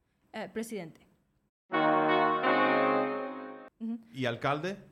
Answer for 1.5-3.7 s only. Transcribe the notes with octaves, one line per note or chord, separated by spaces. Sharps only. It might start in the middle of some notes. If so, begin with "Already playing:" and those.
D#3 F#3 A#3 F4 F#4
F#4
C#3 G#3 C4 D#4 F#4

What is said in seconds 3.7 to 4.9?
¿Y alcalde?